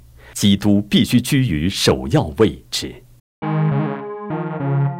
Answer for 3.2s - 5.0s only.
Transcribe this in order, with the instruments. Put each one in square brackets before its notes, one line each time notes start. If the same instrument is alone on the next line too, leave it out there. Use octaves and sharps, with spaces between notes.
[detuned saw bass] D#3 [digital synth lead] G#3
[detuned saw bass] C#3
D#3
C#3
[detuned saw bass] D#3 [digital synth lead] F3
[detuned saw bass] C#3